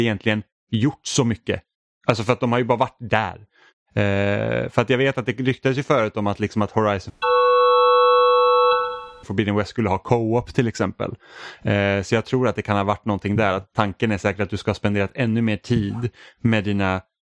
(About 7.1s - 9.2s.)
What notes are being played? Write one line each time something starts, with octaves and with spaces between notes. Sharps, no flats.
B4 A5 C#6 E6